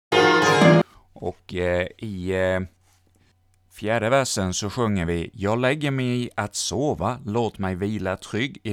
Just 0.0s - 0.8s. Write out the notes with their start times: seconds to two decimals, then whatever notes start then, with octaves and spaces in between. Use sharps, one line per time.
0.12 D#3 F3 F4 F#4 G#4
0.42 D3 G#4 A#4
0.61 E3 G#3 F4 D5